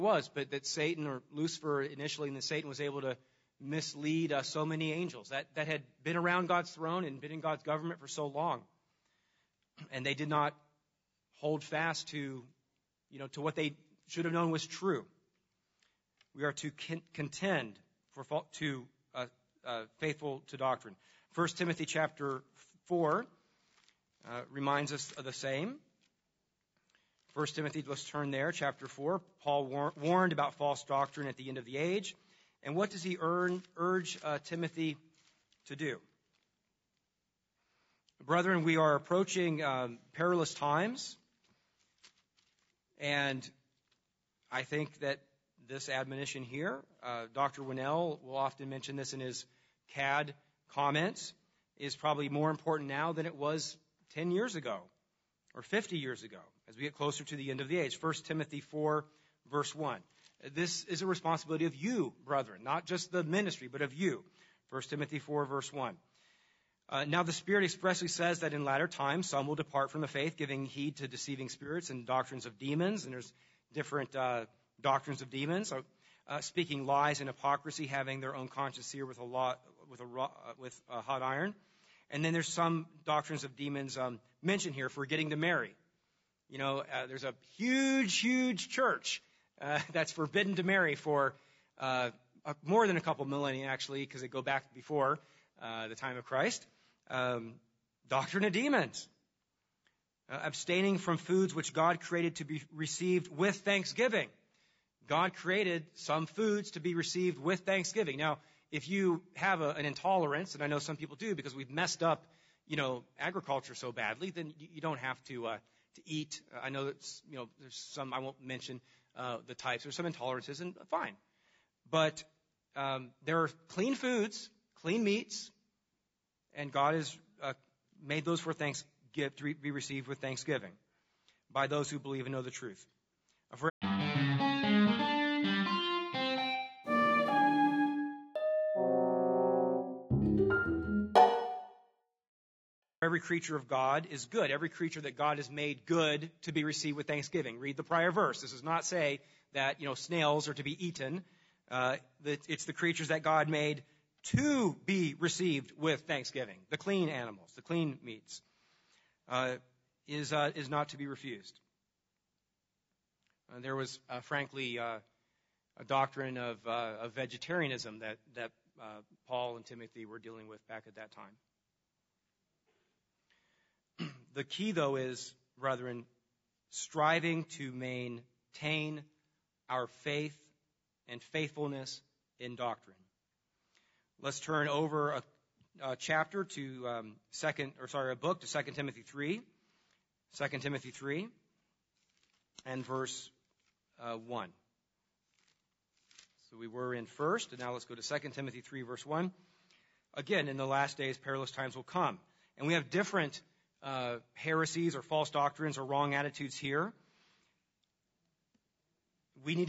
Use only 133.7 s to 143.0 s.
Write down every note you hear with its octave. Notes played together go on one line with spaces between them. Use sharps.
G2
D3
C#3
C#4
G#3
A#3
D4
G3
F4
C4
G5
A#3 D5
D4 G#5
D#5
C3 F#3 G3
C#2
G#2
G4
F6
E2
G#3
A#4 F#5 A5